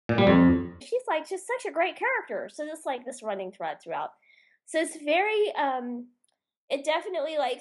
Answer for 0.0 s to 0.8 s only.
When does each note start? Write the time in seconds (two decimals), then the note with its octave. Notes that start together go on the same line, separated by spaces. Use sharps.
0.09 A#2
0.18 G3
0.27 F2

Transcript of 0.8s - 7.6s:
She's like just such a great character." So just like this running thread throughout. So it's very um it definitely like